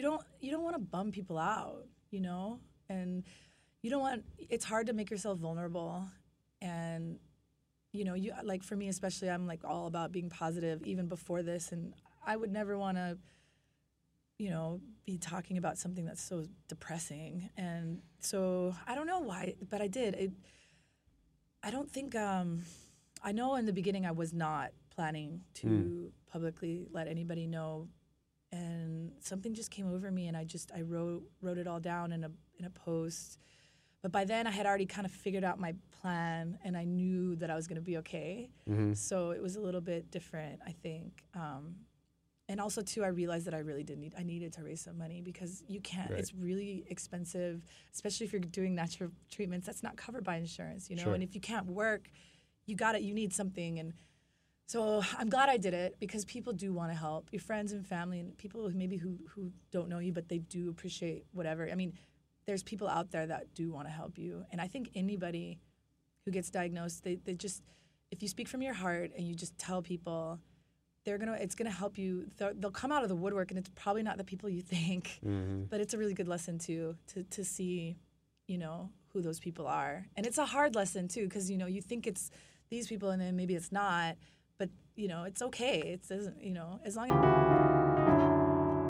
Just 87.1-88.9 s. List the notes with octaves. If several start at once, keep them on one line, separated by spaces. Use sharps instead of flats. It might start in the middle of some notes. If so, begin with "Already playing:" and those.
Already playing: D2 C#3 E3 F4 G4
E4 F#4
D#4 F4
D#4
F#2 D3 F#3 D4 E4